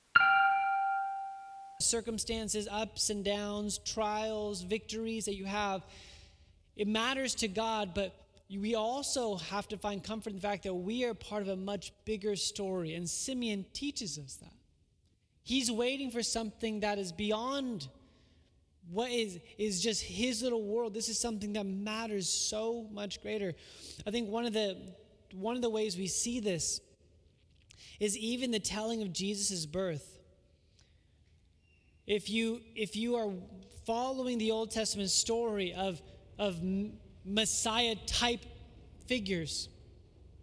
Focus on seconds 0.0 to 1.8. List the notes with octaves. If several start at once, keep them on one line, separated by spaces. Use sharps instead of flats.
G5 F6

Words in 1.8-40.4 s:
circumstances, ups and downs, trials, victories that you have, it matters to God, but we also have to find comfort in the fact that we are part of a much bigger story. And Simeon teaches us that. He's waiting for something that is beyond what is, is just his little world. This is something that matters so much greater. I think one of the one of the ways we see this is even the telling of Jesus' birth. If you if you are following the Old Testament story of of Messiah type figures.